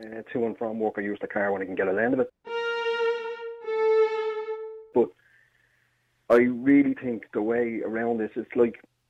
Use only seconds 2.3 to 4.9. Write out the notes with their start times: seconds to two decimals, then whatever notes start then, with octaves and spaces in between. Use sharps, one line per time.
2.49 A#4
3.65 A4